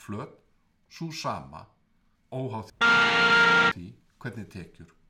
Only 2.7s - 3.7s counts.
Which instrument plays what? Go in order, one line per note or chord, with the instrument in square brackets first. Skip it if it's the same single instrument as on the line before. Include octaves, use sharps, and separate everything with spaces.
[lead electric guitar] F2 A#3 [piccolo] F6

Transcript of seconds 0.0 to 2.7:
flöt svo sama óháð